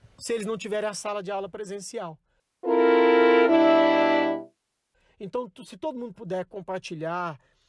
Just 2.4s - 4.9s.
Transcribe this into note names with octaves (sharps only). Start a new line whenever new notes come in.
C4 E4 F4 A4 A#4
B2 G3 D4 E4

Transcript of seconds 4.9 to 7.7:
Então, se todo mundo puder compartilhar